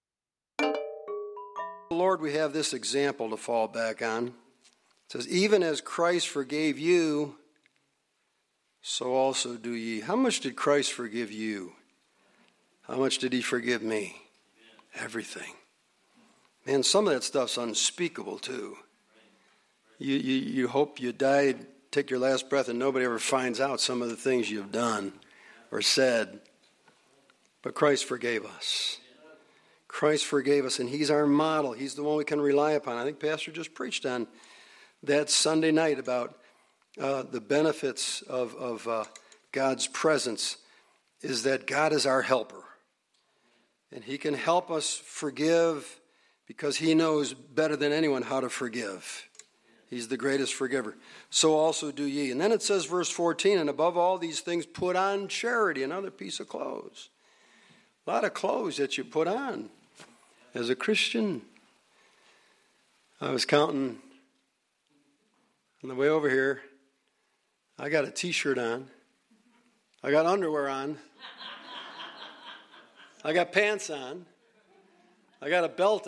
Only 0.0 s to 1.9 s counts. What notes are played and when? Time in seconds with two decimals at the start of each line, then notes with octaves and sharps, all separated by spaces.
0.59 C4 D4 A4 A#4 D#5 G5 D7
0.75 D5
1.08 G#4
1.36 B5
1.56 E5 B5 D6